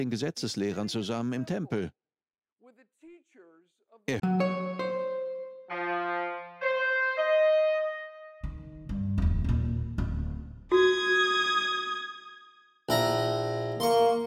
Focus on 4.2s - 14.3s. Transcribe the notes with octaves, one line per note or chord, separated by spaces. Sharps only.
F#3
C#5
C5
F3
C5
D#5
D#3
G2
D1 E2
D#2 A#2
D1
F#4 D#6 G#6
A#1 E4 A#5
A#3 C6 C#6